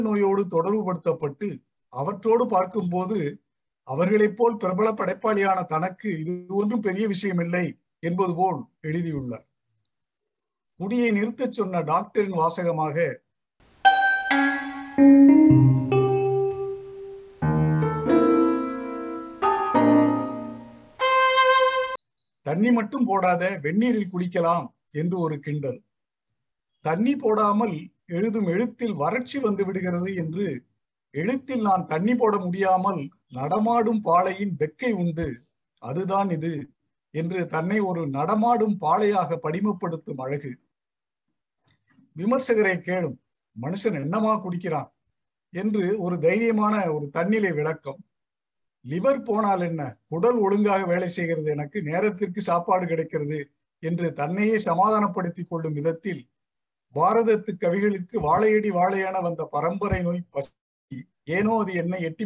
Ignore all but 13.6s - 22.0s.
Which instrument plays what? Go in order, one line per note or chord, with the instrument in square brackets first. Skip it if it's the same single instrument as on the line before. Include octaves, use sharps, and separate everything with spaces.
[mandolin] G5
C#4
[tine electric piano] C#4
D#4
C3
G4
[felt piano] D#2
A4
A#3 C4 E4
G4 G#5 A5 D#6
A#2 C4 D4 D#5 A#5
[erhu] C5